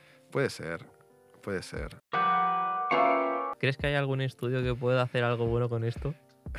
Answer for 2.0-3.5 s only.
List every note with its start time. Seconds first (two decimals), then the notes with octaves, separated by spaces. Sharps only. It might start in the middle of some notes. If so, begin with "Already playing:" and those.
2.13 F3 G3 A#4 B4 F#5 D6 G6
2.91 A#3 C#4 F4 B4 E5 F5 G5 C#6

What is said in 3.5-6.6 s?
¿Crees que hay algún estudio que pueda hacer algo bueno con esto?